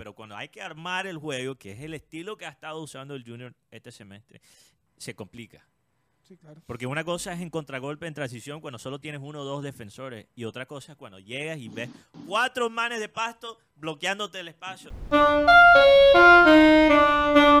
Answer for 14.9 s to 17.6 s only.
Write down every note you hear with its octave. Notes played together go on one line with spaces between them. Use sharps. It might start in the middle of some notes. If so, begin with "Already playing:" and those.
D4
F5
C#5
F4
D#4
D4
D4